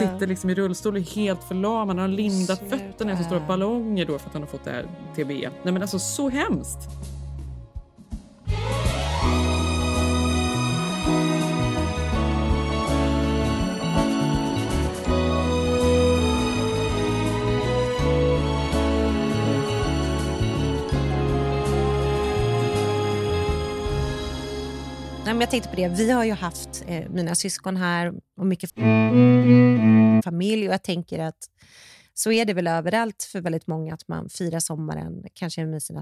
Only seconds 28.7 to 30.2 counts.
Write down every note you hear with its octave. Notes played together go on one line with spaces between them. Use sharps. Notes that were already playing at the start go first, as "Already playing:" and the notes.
A2 A3
B2 B3
B2 B3
A2 A3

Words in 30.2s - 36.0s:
familj och jag tänker att så är det väl överallt för väldigt många att man firar sommaren kanske med sina